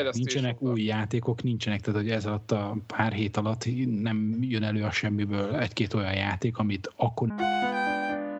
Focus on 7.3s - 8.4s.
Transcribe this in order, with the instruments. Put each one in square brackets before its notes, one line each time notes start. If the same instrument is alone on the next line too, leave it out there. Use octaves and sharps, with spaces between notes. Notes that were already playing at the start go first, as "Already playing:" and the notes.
Already playing: [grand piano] G#3
[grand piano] F4 [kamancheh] F#5
[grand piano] B3
[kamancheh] G5
[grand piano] D4
D4